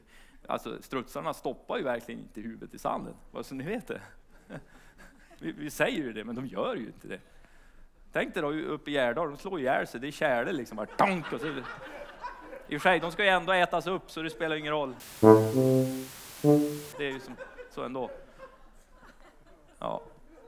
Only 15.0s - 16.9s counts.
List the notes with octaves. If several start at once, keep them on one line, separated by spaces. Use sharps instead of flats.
A2
C3
D3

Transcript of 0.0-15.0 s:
Alltså strutsarna stoppar ju verkligen inte huvudet i sanden, bara så ni vet det. Vi, vi säger ju det, men de gör ju inte det. Tänk dig då uppe i Gärdal, de slår ihjäl sig, det är tjäle liksom. Bara, tonk, och så. I och för sig, de ska ju ändå ätas upp så det spelar ingen roll,